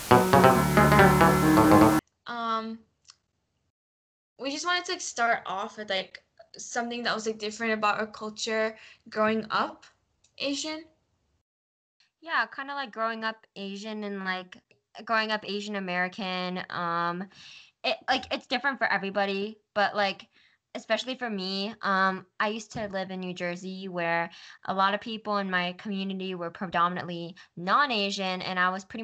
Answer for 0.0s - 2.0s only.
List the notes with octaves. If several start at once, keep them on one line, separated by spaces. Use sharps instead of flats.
B2 F#3
C#3 F#3
C3
D2
D2 G#3
G#3
F#3 G3
E3 F#3
D#3
A2
D#3
G#2
A2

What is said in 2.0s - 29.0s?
Um we just wanted to start off with like something that was like different about our culture growing up Asian? Yeah, kind of like growing up Asian and like growing up Asian American. Um, it like it's different for everybody, but like especially for me, um, I used to live in New Jersey where a lot of people in my community were predominantly non Asian, and I was pretty